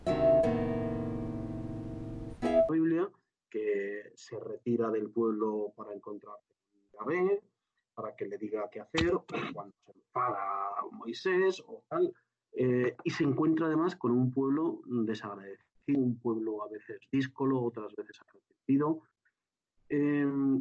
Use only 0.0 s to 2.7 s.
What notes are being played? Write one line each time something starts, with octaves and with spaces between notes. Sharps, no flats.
D2 C3 D#3 D4 F#4 E5
A2 C3 D#3 A#3 B3
B3 E4 G#4 B4 E5 F5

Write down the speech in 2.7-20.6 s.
Biblia, que se retira del pueblo para encontrarse con Yahvé, para que le diga qué hacer, o cuando se enfada Moisés o tal, eh, y se encuentra además con un pueblo desagradecido, un pueblo a veces díscolo, otras veces agradecido. Eh,